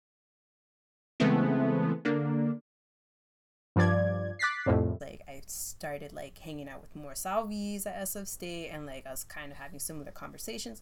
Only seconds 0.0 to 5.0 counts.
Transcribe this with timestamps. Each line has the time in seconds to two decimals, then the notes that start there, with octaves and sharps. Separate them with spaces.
1.20 C#3 E3 G#3 A3 B3 C4
2.05 D3 A#3 D4
3.76 G2 F3 D5 G#6
4.39 D6 F#6 A6 B6 C7
4.66 C2 F2 A2